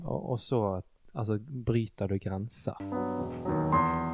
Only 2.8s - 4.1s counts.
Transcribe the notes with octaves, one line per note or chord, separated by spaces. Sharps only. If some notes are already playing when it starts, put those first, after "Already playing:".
Already playing: G2
F#3 B3
E1
D#2 D#3 F#3
E2 C6